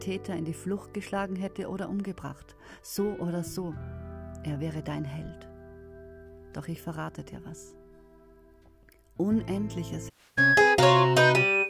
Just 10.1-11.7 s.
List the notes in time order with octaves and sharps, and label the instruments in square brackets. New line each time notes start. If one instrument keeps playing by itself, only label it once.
[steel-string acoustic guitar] C3 C#4 [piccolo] G#6
[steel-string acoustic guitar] C4 B4 [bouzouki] G#4
[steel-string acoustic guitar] C3 F#4 C5 [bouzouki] F4 C#5 [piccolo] A#5
[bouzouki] D#4 B4 [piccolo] G6
[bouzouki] G3 [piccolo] D#7